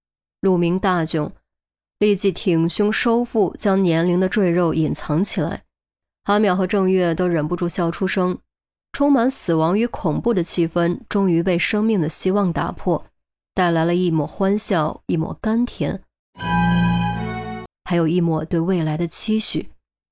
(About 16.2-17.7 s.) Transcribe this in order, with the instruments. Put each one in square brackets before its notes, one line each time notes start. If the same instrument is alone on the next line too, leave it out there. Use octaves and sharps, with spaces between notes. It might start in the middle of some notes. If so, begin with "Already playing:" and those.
[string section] A#1 F2 G3 G#5 B5 G6
A3 F#4